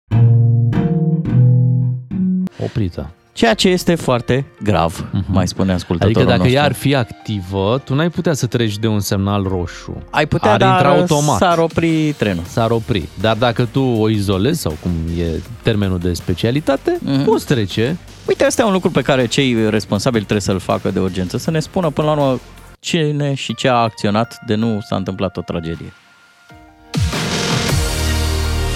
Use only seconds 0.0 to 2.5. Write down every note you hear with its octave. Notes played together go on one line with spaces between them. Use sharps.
A#2 C#3
D#3 F3
B2 E3
F#3